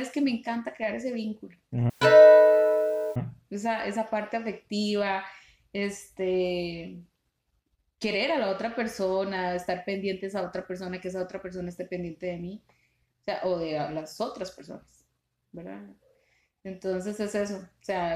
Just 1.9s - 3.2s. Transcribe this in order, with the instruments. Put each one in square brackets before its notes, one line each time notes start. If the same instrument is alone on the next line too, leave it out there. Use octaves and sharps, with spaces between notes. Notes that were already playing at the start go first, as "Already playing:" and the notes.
[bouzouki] D#4 A4 B4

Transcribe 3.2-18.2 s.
esa, esa parte afectiva, este, querer a la otra persona, estar pendientes a otra persona, que esa otra persona esté pendiente de mí, o, sea, o de las otras personas, ¿verdad? Entonces es eso, o sea,